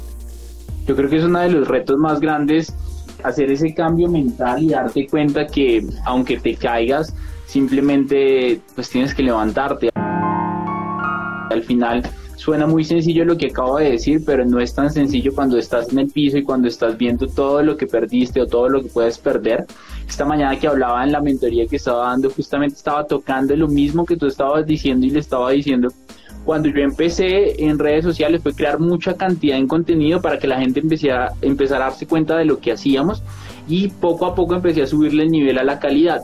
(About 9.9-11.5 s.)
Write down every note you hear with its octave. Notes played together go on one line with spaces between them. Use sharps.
G#2 F3 G#3
C6
A#5
C#6
F6
D#6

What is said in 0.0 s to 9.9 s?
Yo creo que es uno de los retos más grandes hacer ese cambio mental y darte cuenta que aunque te caigas, simplemente pues tienes que levantarte.